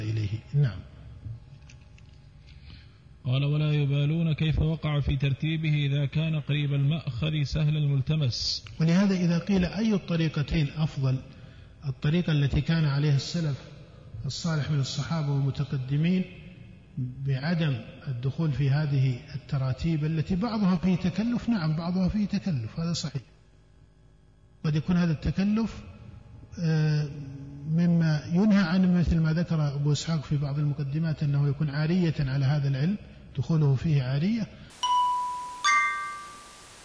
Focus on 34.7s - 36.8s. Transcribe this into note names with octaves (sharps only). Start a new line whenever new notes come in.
B5
D6 G6 A#6 C7